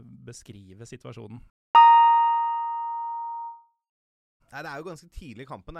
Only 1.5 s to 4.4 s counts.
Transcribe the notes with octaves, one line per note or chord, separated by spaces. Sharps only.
A#5 D#6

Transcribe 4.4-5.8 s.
Nei, Det er jo ganske tidlig i kampen.